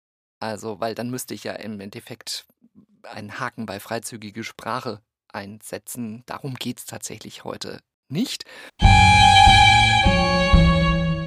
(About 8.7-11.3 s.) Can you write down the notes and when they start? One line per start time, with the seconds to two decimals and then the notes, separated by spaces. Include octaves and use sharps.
8.82 F#2 A2 G5 G#5
9.46 A2
10.05 F3 C#5
10.53 E3